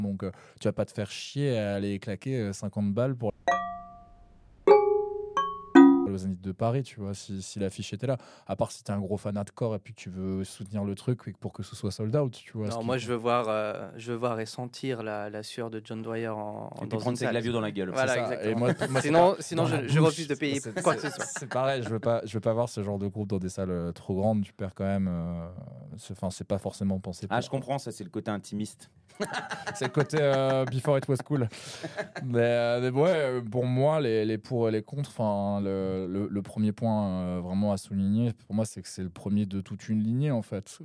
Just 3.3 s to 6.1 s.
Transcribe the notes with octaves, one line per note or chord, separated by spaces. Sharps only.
F5 D6
G4 G#4 G#5
C#6
C#4 F4 F#5 D#6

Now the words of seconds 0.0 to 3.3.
Donc, euh, tu vas pas te faire chier à aller claquer euh, 50 balles pour